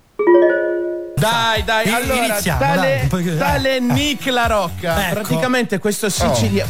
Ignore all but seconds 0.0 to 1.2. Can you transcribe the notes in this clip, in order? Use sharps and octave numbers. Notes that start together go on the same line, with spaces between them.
G#4
F4
C#5
D#5
C5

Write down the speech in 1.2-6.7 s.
Dai, dai, allora, iniziamo, tale, dai, tale eh. Nick La Rocca, Ecco. praticamente questo Sicilia, Oh.